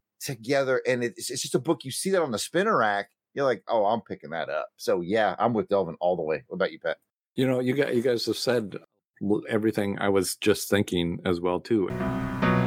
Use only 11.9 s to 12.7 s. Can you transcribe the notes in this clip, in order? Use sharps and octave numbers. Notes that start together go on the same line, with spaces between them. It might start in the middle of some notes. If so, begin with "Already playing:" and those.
Already playing: C2 B2 F#3
C2
B2 F#3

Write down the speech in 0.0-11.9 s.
together. And it's, it's just a book. You see that on the spinner rack. You're like, oh, I'm picking that up. So yeah, I'm with Delvin all the way. What about you, Pat? You know, you got you guys have said everything I was just thinking as well too.